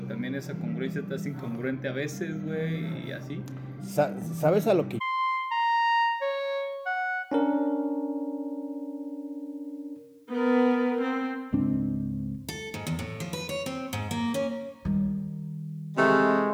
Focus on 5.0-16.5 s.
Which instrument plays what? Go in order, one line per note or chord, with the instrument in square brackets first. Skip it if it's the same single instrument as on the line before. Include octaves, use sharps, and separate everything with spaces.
[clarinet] C6
A#5
C#5
F#5
[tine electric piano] C#4 D4 A#4
[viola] B3 A#4
C4
[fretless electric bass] C#2 G#2 C4 D4
[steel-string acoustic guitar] A4
G#2
E2
A2
F3
B4
C#5
C4
G#2
A#3
C#4
[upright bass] D#3 G3
[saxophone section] C3 E3 A3 [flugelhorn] G#3